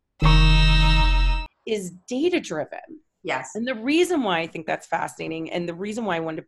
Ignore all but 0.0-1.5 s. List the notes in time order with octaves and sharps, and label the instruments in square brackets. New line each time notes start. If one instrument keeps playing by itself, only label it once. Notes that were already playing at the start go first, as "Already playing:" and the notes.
[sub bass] F1 [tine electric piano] D#3 C#6 [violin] D#4 E6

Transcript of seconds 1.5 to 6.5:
is data driven. Yes. And the reason why I think that's fascinating and the reason why I wanted to